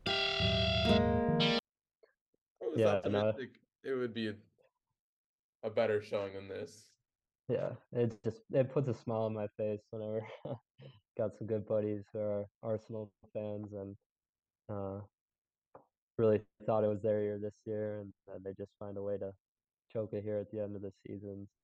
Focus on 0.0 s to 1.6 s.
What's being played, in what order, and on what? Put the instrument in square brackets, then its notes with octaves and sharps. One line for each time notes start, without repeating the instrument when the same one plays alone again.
[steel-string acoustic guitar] G4 [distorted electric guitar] E5 F5
[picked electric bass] D#1 G#2 F#3
[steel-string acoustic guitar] G#3 A#3
[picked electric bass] D#3 F3
[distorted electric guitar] G3